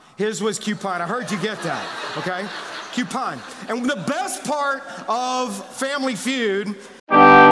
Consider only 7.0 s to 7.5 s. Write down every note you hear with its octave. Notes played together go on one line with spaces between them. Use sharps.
D3 G3 B3 D#4 G4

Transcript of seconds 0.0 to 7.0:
His was cupine. I heard you get that. Okay coupon. And the best part of Family Feud